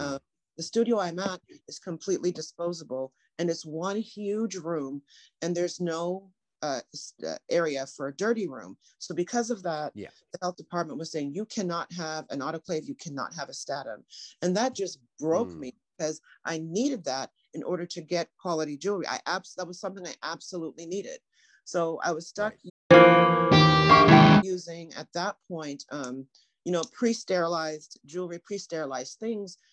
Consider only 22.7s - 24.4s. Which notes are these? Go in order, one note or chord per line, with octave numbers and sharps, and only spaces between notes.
E3 F3 A#3 C5
D#2 G4
A#1 A#3 C#6
D#2 E3 G#3 G5